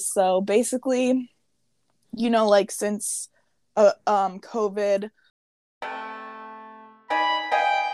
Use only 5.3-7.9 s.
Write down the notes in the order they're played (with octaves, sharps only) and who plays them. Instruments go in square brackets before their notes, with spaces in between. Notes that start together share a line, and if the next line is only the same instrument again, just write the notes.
[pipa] C3 A3
[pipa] D#4 D5 G#5 [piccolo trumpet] B5
[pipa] D#5 F5 G#5 [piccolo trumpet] G5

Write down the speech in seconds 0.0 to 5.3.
So basically, you know, like since uh, um COVID,